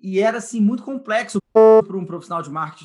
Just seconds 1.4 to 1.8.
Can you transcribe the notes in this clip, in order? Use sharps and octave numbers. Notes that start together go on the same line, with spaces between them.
A3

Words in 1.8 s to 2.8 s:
para um profissional de marketing